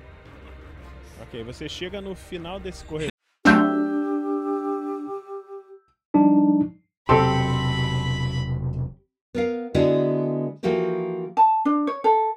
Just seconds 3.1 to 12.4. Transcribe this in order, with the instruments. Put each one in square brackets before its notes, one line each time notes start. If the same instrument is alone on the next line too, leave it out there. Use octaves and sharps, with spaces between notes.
[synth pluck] F#3 A3 C4 [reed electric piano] D4 [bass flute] G4 [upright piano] E6 G6
[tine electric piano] F3 G3 D4 D#4
[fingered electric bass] E1 C3 F#3 [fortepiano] C4 A4 C6 [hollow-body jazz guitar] G4 [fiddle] B5
[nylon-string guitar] B3 A#4 F5
D3 G#3 B3 E4 F#4 G#4
E3 F3 A#3 F#4 G4 A4
[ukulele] A5
D4
C#5
A4